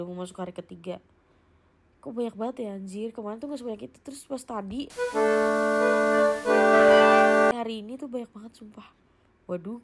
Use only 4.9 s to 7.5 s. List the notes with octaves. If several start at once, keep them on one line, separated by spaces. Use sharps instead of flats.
B4
A3 D4 A4
B4
D5
A3 D4 G4 B4
E5
D5
B5
A5
G5